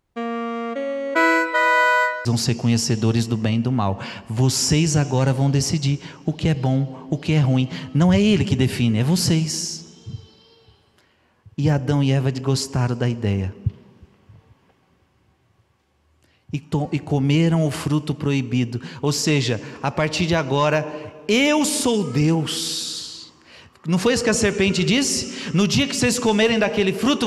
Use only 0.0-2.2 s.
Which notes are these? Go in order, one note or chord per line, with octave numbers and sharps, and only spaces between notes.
A#3
C#4
E4 B4
B4 D#5